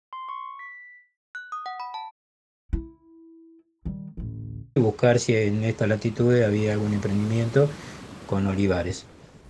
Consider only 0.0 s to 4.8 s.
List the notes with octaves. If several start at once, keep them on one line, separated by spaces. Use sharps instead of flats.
C6
C#6
B6
F#6
D#6
F#5
B5
A5
E4
D#3 G3
A1 D2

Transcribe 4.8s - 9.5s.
buscar si en esta latitud había algún emprendimiento con olivares.